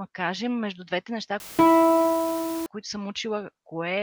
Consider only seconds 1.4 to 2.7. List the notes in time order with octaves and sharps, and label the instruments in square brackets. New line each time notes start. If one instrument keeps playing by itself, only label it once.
[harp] E4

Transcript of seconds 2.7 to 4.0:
които съм учила, кое